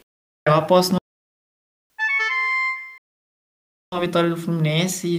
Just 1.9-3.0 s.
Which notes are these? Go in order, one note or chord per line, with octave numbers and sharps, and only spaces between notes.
A5
C#6
A4
C6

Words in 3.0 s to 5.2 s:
na vitória do Fluminense.